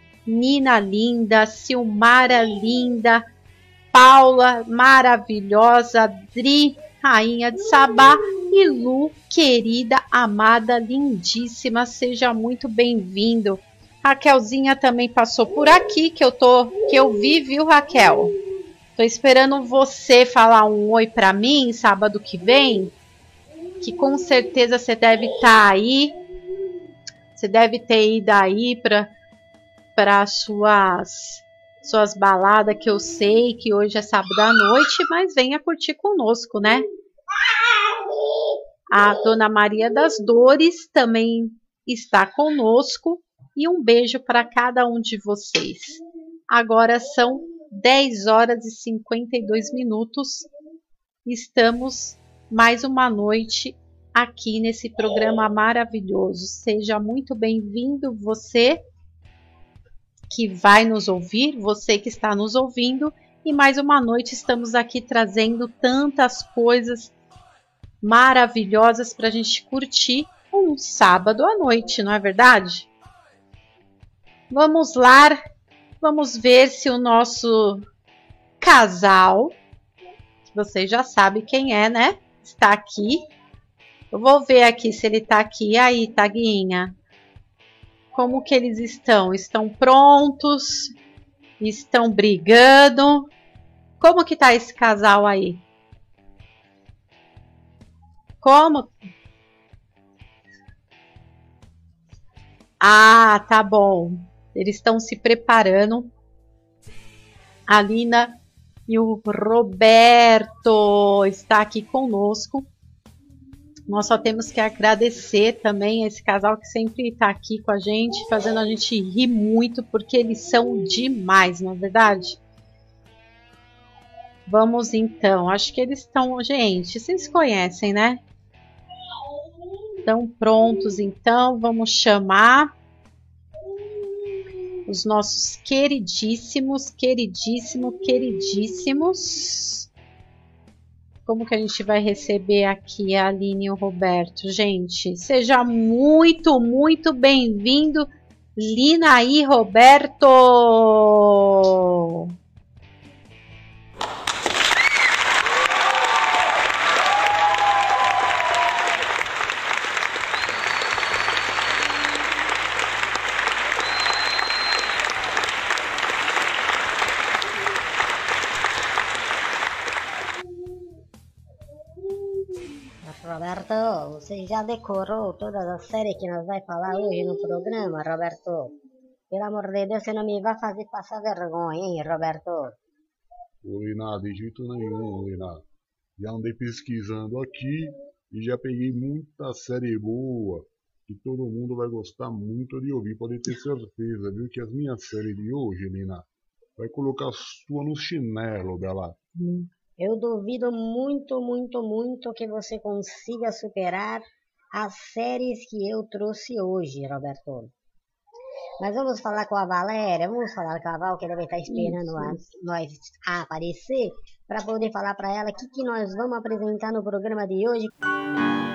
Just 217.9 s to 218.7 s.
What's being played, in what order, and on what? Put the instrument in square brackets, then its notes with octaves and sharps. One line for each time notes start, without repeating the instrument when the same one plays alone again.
[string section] D3 [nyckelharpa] G4 [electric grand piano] C#6 F#6
[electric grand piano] G2 A#2 [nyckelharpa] G5 G#5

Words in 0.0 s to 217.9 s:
Nina Linda, Silmara Linda, Paula maravilhosa, Dri, rainha de Sabá e Lu, querida, amada, lindíssima, seja muito bem-vindo. Raquelzinha também passou por aqui, que eu tô, que eu vi, viu, Raquel? Tô esperando você falar um oi pra mim sábado que vem, que com certeza você deve estar aí. Você deve ter ido aí para para suas suas baladas que eu sei que hoje é sábado à noite, mas venha curtir conosco, né? A Dona Maria das Dores também está conosco e um beijo para cada um de vocês. Agora são 10 horas e 52 minutos. Estamos mais uma noite aqui nesse programa maravilhoso. Seja muito bem-vindo você que vai nos ouvir, você que está nos ouvindo. E mais uma noite estamos aqui trazendo tantas coisas maravilhosas para a gente curtir um sábado à noite, não é verdade? Vamos lá, vamos ver se o nosso casal, que vocês já sabem quem é, né? Está aqui. Eu vou ver aqui se ele está aqui. Aí, Taguinha? Como que eles estão? Estão prontos? Estão brigando? Como que tá esse casal aí? Como? Ah, tá bom. Eles estão se preparando. A Lina e o Roberto está aqui conosco. Nós só temos que agradecer também esse casal que sempre está aqui com a gente, fazendo a gente rir muito, porque eles são demais, não é verdade? Vamos então, acho que eles estão. Gente, vocês conhecem, né? Estão prontos então, vamos chamar os nossos queridíssimos, queridíssimo, queridíssimos. Como que a gente vai receber aqui a Aline e o Roberto? Gente, seja muito, muito bem-vindo, Lina e Roberto! Você já decorou todas as séries que nós vai falar hoje no programa, Roberto? Pelo amor de Deus, você não me vai fazer passar vergonha, hein, Roberto? Ô, Lina, de jeito nenhum, Lina. Já andei pesquisando aqui e já peguei muita série boa que todo mundo vai gostar muito de ouvir. Pode ter certeza, viu? Que as minhas séries de hoje, Lina, vai colocar a sua no chinelo, Bela. Eu duvido muito, muito, muito que você consiga superar as séries que eu trouxe hoje, Roberto. Mas vamos falar com a Valéria, vamos falar com a Val, que deve estar esperando a- nós aparecer, para poder falar para ela o que, que nós vamos apresentar no programa de hoje